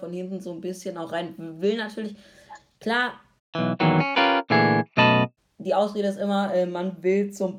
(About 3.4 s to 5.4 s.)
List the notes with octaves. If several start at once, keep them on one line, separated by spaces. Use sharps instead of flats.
B1 E3
E2 A#2 D#3 E3 F#3
C#4
C#4 F4 G4 A#4 B4
A#2 D3 E3 A3 G#4
F#2 B2 A3 D#5 A5 B5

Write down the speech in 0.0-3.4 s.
von hinten so ein bisschen auch rein. Will natürlich, klar,